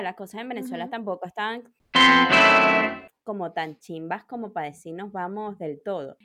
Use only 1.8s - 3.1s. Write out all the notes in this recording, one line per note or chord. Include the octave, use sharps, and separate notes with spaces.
F2 B3 C4 C6
F#2 D#3 F#3 A3 C4 E4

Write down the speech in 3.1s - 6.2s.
como tan chimbas como para decirnos vamos del todo.